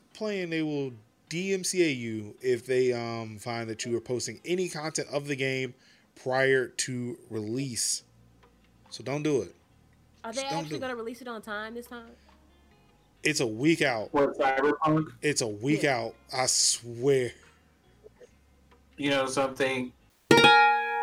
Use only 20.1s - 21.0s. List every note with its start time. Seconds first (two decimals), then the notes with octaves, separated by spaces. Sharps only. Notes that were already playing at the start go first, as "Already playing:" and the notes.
20.31 A#4
20.37 A#5
20.44 G#5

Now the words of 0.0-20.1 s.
playing. They will DMCA you if they um, find that you are posting any content of the game prior to release. So don't do it. Are they Just actually going to release it on time this time? It's a week out. What Cyberpunk? It's a week Yeah. out. I swear. You know something?